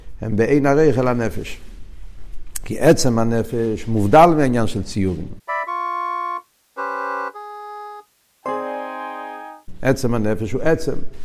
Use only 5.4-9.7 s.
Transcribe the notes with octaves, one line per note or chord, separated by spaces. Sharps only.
D5 E5 B5
F4 C#6
C#4 G4 B4 C5
G#4
C4 D#4 G#4 D5 G5 G#5 C6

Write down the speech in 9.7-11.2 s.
עצם הנפש הוא עצם,